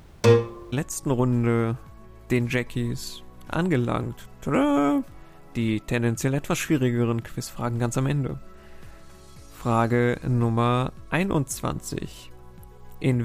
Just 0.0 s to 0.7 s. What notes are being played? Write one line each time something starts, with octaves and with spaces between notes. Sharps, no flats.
A#2